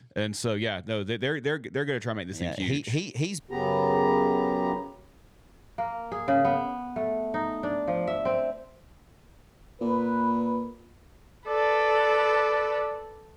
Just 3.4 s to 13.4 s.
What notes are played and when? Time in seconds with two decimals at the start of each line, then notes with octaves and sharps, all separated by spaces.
3.51 F#2 C#3 B3 G4 A#5
5.78 A#3
6.12 G#4
6.28 C#3
6.45 B3
6.96 A3
7.34 D#4
7.63 D4
7.88 F3
8.07 E5
8.25 C4
9.81 A#2 B4
11.47 A4 B4 D5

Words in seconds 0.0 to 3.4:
And so yeah, no, they- they're they're they're going to try to make this Yeah, thing he, huge. he he's